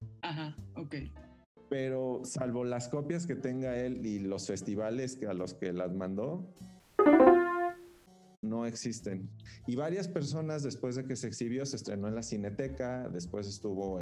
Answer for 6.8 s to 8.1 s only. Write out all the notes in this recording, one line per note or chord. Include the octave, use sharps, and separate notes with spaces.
G#4
D4
E4
C4
F4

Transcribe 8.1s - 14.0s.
no existen. Y varias personas después de que se exhibió, se estrenó en la Cineteca, después estuvo